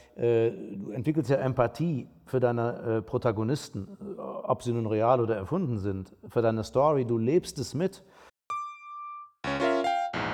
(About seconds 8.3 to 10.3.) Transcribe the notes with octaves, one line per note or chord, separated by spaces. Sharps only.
D6
C#2 C#4
C#4 F4 A#4 E5
F5 G5
A#1 E2 G#2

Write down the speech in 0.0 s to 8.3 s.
äh, du entwickelst ja Empathie für deine äh, Protagonisten, äh, ob sie nun real oder erfunden sind, für deine Story. Du lebst es mit.